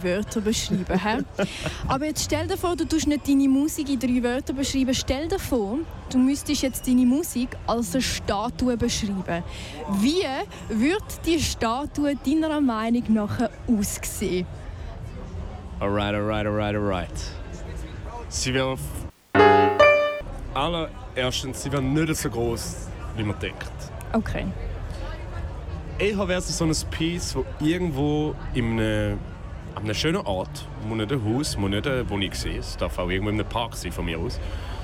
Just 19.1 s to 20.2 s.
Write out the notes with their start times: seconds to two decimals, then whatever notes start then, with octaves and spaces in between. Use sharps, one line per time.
19.35 G2 G#4
19.79 D5 D7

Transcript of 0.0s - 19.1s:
Wörtern beschreiben? Aber jetzt stell dir vor, du tust nicht deine Musik in drei Wörtern beschreiben. Stell dir vor, du müsstest jetzt deine Musik als eine Statue beschreiben. Wie würde die Statue deiner Meinung nach aussehen? Alright, alright, alright, alright. Sie wäre